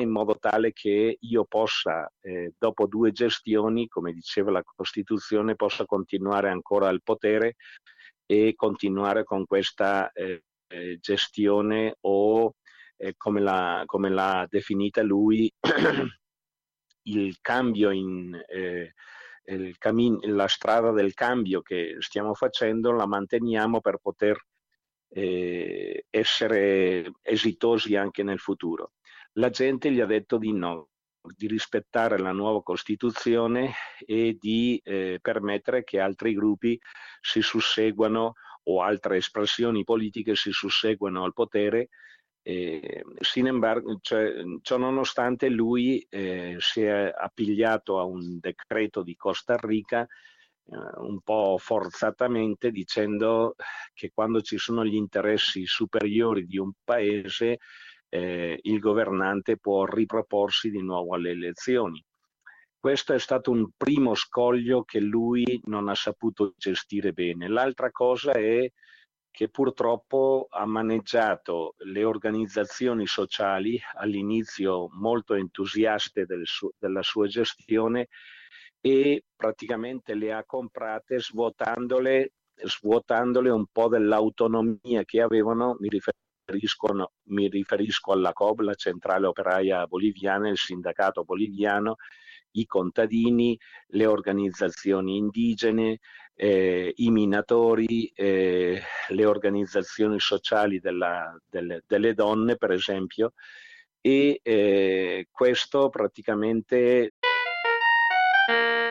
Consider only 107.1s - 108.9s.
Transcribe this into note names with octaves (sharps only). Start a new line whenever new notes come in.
B4
F5
A#4
A#5
F#5
G5
A#3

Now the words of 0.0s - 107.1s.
in modo tale che io possa, eh, dopo due gestioni, come diceva la Costituzione, possa continuare ancora al potere e continuare con questa eh, eh, gestione o eh, come, l'ha, come, l'ha, definita lui il cambio in eh, cammin- la strada del cambio che stiamo facendo la manteniamo per poter eh, essere esitosi anche nel futuro. La gente gli ha detto di no, di rispettare la nuova Costituzione e di eh, permettere che altri gruppi si susseguano o altre espressioni politiche si susseguono al potere. Eh, sin embargo, cioè, ciò nonostante lui eh, si è appigliato a un decreto di Costa Rica eh, un po' forzatamente dicendo che quando ci sono gli interessi superiori di un paese eh, il governante può riproporsi di nuovo alle elezioni. Questo è stato un primo scoglio che lui non ha saputo gestire bene. L'altra cosa è che purtroppo ha maneggiato le organizzazioni sociali all'inizio molto entusiaste del su- della sua gestione e praticamente le ha comprate svuotandole, svuotandole un po' dell'autonomia che avevano, mi riferisco, mi riferisco alla COB, la centrale operaia boliviana, il sindacato boliviano, i contadini, le organizzazioni indigene, eh, i minatori, eh, le organizzazioni sociali della, delle, delle, donne, per esempio, e eh, questo praticamente